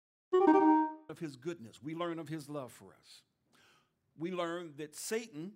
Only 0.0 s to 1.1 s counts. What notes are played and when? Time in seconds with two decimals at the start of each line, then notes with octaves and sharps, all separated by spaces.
0.33 F#4
0.40 G4
0.47 D#4
0.54 G4
0.60 D#4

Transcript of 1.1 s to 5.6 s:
of his goodness. We learn of his love for us. We learn that Satan